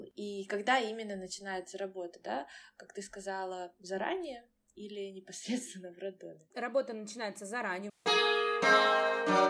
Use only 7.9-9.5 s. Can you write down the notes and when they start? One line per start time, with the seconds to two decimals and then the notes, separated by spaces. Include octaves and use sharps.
8.06 A#3 G#4
8.62 G#3 A#3 C4
9.26 F#3 D4